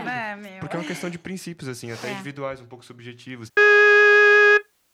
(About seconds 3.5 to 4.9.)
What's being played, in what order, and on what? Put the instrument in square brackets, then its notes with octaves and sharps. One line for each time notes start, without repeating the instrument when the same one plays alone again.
[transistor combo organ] G#4